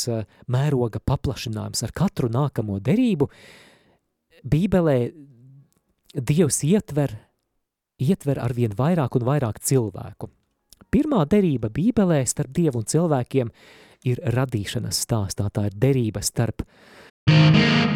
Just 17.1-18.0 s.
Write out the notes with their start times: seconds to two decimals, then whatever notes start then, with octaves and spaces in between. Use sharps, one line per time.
17.28 D#3 C5
17.54 G#3 A#3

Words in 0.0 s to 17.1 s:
eh, mēroga paplašinājums. Ar katru nākamo derību Bībelē Dievs ietver, ietver arvien vairāk un vairāk cilvēku. Pirmā derība Bībelē starp Dievu un cilvēkiem ir radīšanas stāstā. Tā ir derība starp